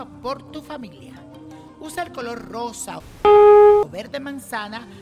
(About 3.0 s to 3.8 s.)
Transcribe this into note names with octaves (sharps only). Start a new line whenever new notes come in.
G#4